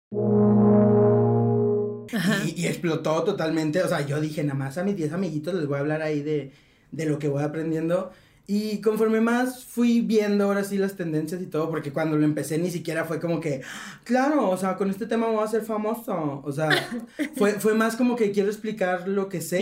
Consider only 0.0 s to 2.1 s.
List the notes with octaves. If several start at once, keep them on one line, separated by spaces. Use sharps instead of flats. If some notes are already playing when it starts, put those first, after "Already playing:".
A#2 G#3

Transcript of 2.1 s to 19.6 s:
Y, y explotó totalmente, o sea, yo dije, nada más a mis 10 amiguitos les voy a hablar ahí de, de lo que voy aprendiendo y conforme más fui viendo ahora sí las tendencias y todo, porque cuando lo empecé ni siquiera fue como que, claro, o sea, con este tema voy a ser famoso, o sea, fue, fue más como que quiero explicar lo que sé.